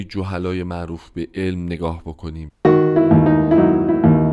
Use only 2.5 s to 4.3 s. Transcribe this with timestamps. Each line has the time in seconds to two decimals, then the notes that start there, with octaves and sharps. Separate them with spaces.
2.65 D#3 F#4
2.96 E4
3.11 D#2
3.26 D#4
3.51 E4
3.57 F#3 D#4
3.89 E4
4.04 D#2